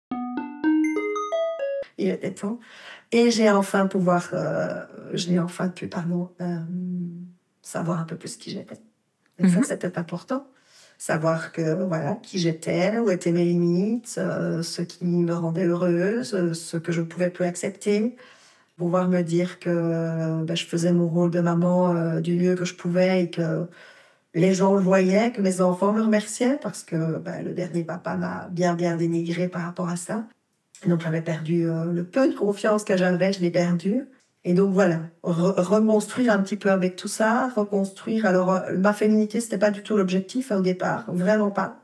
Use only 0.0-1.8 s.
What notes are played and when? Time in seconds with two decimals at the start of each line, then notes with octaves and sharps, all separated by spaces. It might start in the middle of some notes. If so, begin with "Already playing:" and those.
0.11 B3
0.37 D4
0.64 D#4
0.84 C7
0.96 G#4
1.16 D#6
1.32 E5
1.59 C#5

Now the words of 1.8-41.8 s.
Il était temps. Et j'ai enfin pouvoir, euh, j'ai enfin pu, pardon, euh, savoir un peu plus qui j'étais. Et ça, mhm. c'était important. Savoir que, voilà, qui j'étais, où étaient mes limites, euh, ce qui me rendait heureuse, ce que je pouvais plus accepter. Pouvoir me dire que ben, je faisais mon rôle de maman euh, du mieux que je pouvais et que les gens le voyaient, que mes enfants me remerciaient parce que ben, le dernier papa m'a bien, bien dénigré par rapport à ça. Donc j'avais perdu euh, le peu de confiance que j'avais, je l'ai perdu. Et donc voilà, reconstruire un petit peu avec tout ça, reconstruire. Alors euh, ma féminité, c'était pas du tout l'objectif au départ, vraiment pas.